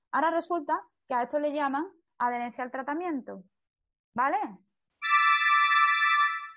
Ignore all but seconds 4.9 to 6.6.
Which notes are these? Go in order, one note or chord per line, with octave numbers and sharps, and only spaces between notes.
D6 E6 A6 B6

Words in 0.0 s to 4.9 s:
Ahora resulta que a esto le llaman adherencia al tratamiento. ¿Vale?